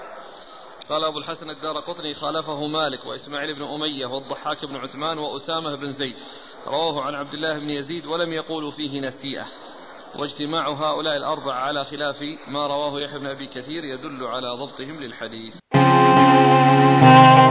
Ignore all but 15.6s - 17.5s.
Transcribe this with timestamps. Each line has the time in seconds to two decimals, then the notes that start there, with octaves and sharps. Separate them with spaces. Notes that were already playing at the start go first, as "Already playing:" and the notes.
15.74 C#3 F3 C4
16.17 C#3 F3
17.01 C3 D#3 C4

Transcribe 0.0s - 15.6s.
قال أبو الحسن الدار قطني خالفه مالك وإسماعيل بن أمية والضحاك بن عثمان وأسامة بن زيد. رواه عن عبد الله بن يزيد ولم يقولوا فيه نسيئة. واجتماع هؤلاء الأربعة على خلاف ما رواه يحيى بن أبي كثير يدل على ضبطهم للحديث.